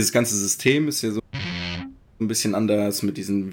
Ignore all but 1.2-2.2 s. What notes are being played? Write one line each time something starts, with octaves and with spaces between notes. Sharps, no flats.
C#3
G2
F3
F2